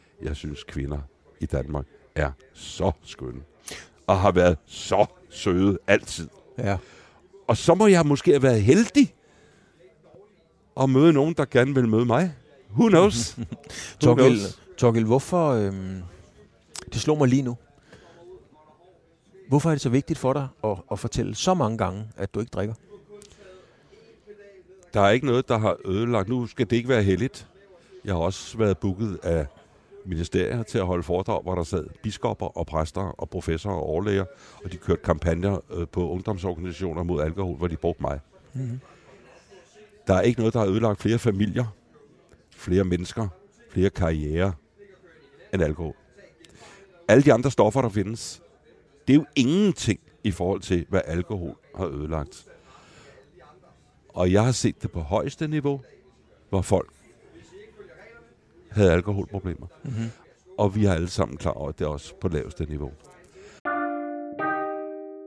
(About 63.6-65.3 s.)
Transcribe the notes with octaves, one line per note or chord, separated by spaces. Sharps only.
D4 F4
D#4 G4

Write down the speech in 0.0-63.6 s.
jeg synes kvinder i Danmark er så skønne. Og har været så søde altid. Ja. Og så må jeg måske have været heldig at møde nogen, der gerne vil møde mig. Who knows? Knows? Torkel, hvorfor... Øhm, det slår mig lige nu. Hvorfor er det så vigtigt for dig at, at fortælle så mange gange, at du ikke drikker? Der er ikke noget, der har ødelagt. Nu skal det ikke være heldigt. Jeg har også været booket af ministerier til at holde foredrag, hvor der sad biskopper og præster og professorer og overlæger, og de kørte kampagner øh, på ungdomsorganisationer mod alkohol, hvor de brugte mig. Mm-hmm. Der er ikke noget, der har ødelagt flere familier, flere mennesker, flere karrierer end alkohol. Alle de andre stoffer, der findes, det er jo ingenting i forhold til, hvad alkohol har ødelagt. Og jeg har set det på højeste niveau, hvor folk havde alkoholproblemer. Mm-hmm. Og vi har alle sammen klar over, at det er også på laveste niveau.